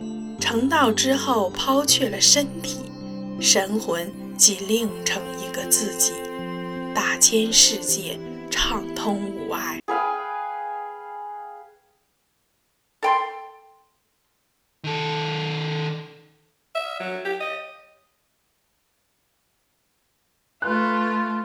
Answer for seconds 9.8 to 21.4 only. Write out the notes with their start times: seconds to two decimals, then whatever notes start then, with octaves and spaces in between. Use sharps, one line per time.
9.88 G#4 B4 F5 G5
13.03 A4 G5 C6
14.84 D#3 A4
16.75 E5
17.00 F#3
17.25 G4
17.40 D#5
20.62 A3 F4 B4 F#6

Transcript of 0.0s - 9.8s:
成道之后，抛却了身体，神魂即另成一个自己，大千世界畅通无碍，